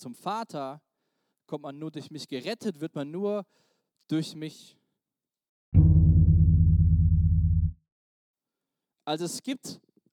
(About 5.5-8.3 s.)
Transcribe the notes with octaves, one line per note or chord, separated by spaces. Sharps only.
G1 E2 D#3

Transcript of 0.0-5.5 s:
Zum Vater kommt man nur durch mich gerettet, wird man nur durch mich.